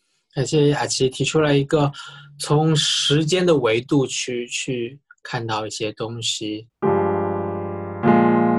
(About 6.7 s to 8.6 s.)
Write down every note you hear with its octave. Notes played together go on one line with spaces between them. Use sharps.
G2 F3 G#3 G4
A#2 F3 G#3